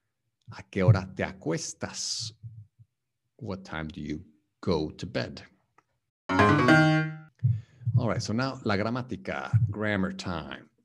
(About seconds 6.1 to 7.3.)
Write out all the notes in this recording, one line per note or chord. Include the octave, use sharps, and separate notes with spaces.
F#2
G#2
D3
B2
D#3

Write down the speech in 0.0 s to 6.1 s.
¿A qué hora te acuestas? What time do you go to bed?